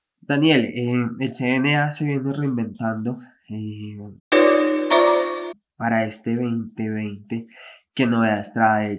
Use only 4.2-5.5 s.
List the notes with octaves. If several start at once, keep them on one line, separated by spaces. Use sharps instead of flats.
D#4 F4 G4 B4 C#5 D5
F4 C5 D5 E5 A#5 C#6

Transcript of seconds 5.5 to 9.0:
para este 2020. ¿Qué novedades trae?